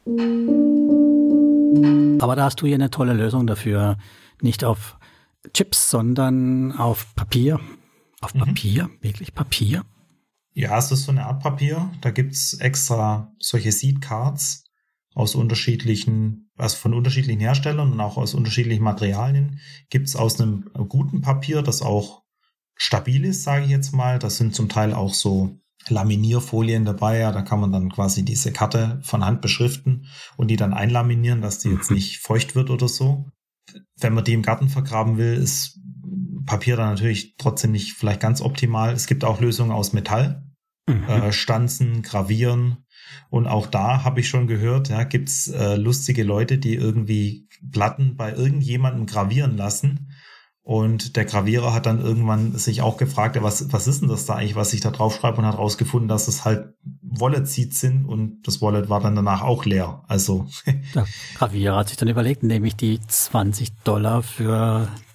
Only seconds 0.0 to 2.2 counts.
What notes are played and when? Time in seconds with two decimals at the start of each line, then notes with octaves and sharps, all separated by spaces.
0.06 A#3
0.48 D4
0.89 D4
1.31 D4
1.72 D3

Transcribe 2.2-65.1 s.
Aber da hast du hier eine tolle Lösung dafür. Nicht auf Chips, sondern auf Papier. Auf mhm. Papier? Wirklich Papier? Ja, es ist so eine Art Papier. Da gibt's extra solche Seed Cards aus unterschiedlichen, also von unterschiedlichen Herstellern und auch aus unterschiedlichen Materialien. Gibt's aus einem guten Papier, das auch stabil ist, sage ich jetzt mal. Das sind zum Teil auch so Laminierfolien dabei. Ja, da kann man dann quasi diese Karte von Hand beschriften und die dann einlaminieren, dass die jetzt nicht feucht wird oder so. Wenn man die im Garten vergraben will, ist Papier dann natürlich trotzdem nicht vielleicht ganz optimal. Es gibt auch Lösungen aus Metall, mhm. äh, Stanzen, Gravieren. Und auch da habe ich schon gehört, ja, gibt's äh, lustige Leute, die irgendwie Platten bei irgendjemandem gravieren lassen. Und der Gravierer hat dann irgendwann sich auch gefragt, was, was ist denn das da eigentlich, was ich da drauf schreibe und hat rausgefunden, dass es halt Wallet-Seeds sind und das Wallet war dann danach auch leer. Also. Der Gravierer hat sich dann überlegt, nehme ich die 20 Dollar für